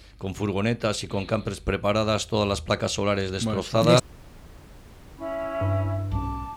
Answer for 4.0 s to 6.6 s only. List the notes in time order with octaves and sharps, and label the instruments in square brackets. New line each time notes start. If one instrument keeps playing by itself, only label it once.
[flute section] C#4 E4 B5
[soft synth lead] G2
[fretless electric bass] B1 G#2 C#4 [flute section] A5 D6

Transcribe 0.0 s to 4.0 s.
con furgonetas y con campers preparadas, todas las placas solares destrozadas.